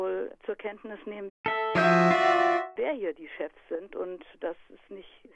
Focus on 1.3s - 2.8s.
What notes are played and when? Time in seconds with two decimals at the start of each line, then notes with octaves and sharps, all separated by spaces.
1.46 A4 E5
1.75 F3 F#4 G#4 E5 G6
2.11 F4 D5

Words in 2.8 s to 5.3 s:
wer hier die Chefs sind. Und das ist nicht